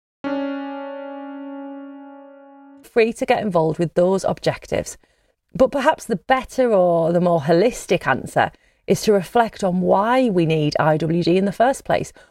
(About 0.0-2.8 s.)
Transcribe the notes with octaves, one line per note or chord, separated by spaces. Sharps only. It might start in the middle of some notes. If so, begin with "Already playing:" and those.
C#4 D4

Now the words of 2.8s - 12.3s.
free to get involved with those objectives. But perhaps the better or the more holistic answer is to reflect on why we need IWD in the first place.